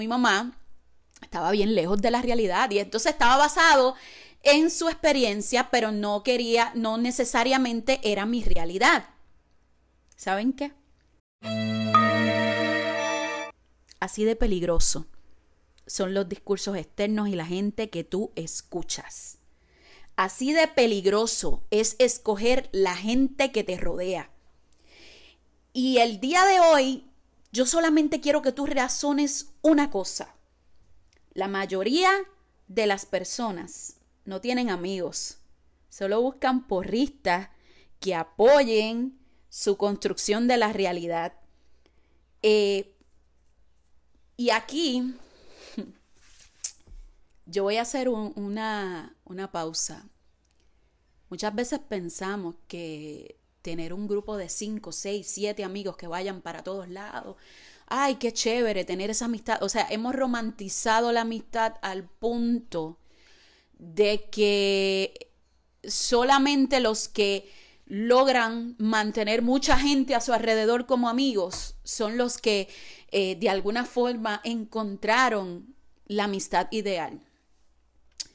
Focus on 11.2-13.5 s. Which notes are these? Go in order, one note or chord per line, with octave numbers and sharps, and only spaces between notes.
A2 E5
D#4 A#4 D5 D#6
A5 D6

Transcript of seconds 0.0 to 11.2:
mi mamá estaba bien lejos de la realidad y entonces estaba basado en su experiencia, pero no quería, no necesariamente era mi realidad. ¿Saben qué?